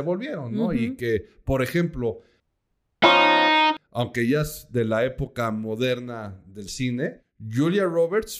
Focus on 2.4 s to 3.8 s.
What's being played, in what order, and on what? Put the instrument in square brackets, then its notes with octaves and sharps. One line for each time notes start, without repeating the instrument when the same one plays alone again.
[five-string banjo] F3 B3 C#4 [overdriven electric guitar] D#4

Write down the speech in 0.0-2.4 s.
volvieron, ¿no? Y que, por ejemplo,